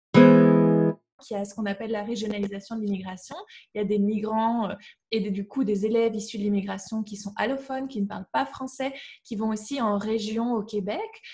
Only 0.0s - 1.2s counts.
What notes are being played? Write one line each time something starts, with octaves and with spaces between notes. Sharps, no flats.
E3 G#3 B3 G#4 C5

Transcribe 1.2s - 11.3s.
qu'il y a ce qu'on appelle la régionalisation de l'immigration. Il y a des migrants et du coup des élèves issus de l'immigration qui sont allophones, qui ne parlent pas français, qui vont aussi en région au Québec.